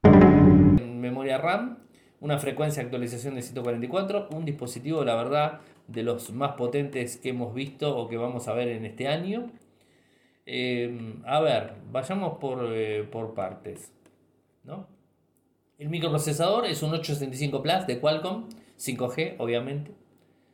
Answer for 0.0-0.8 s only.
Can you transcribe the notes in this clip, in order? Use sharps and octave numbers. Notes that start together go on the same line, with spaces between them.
G#1 F#2 D3 G#3
G3
F#3 G#3